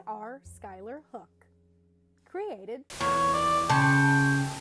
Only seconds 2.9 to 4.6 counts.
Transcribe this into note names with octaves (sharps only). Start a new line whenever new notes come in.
E2 A#3 C#5
D5
C#3 G5 A5 C6 C#6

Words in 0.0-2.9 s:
R. Schuyler Hood. Created